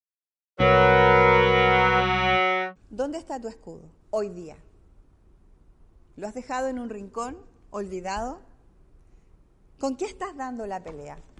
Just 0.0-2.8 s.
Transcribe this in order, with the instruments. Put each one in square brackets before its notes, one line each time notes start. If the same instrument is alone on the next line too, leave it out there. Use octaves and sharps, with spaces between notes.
[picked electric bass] C2 [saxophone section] F#3 [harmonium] A#4 B4